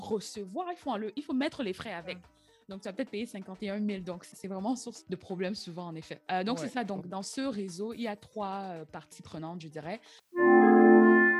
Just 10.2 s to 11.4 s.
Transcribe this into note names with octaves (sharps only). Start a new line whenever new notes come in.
D3 A3 C4 F4
G#4
F4
F4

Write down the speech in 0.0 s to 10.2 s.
recevoir, il faut, il faut mettre les frais avec. Donc, tu vas peut-être payer 51 000. Donc, c'est vraiment source de problèmes souvent, en effet. Euh, donc, c'est ça. Donc, dans ce réseau, il y a trois euh, parties prenantes, je dirais.